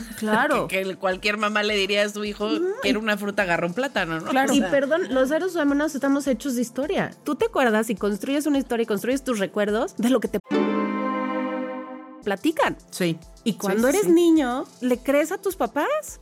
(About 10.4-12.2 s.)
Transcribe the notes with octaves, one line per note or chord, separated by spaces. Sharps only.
G#3 C4 D4 D#4 F#4 A4 C5 D5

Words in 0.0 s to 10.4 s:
Claro. que, que cualquier mamá le diría a su hijo, quiero una fruta, agarra un plátano, ¿no? Claro. O Y perdón, los seres humanos estamos hechos de historia. Tú te acuerdas y construyes una historia y construyes tus recuerdos de lo que te